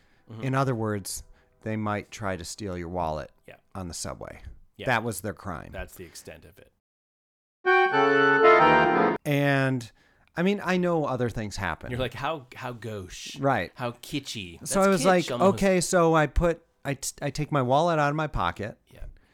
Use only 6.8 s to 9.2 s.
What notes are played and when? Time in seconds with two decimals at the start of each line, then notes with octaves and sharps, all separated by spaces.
7.66 F#4 G5
7.93 C#3 A4 F#6
8.44 E4 F4 A4 D#5 F5
8.59 D#2 D#3 E3 F4 G5 A#5
8.92 A2 C#3 F3 B3